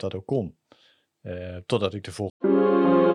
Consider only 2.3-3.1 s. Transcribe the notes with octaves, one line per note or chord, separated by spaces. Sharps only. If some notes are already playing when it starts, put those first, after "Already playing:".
G3 C#4 F4 G#4 C5
F3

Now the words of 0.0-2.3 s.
dat ook kon. Totdat ik ervoor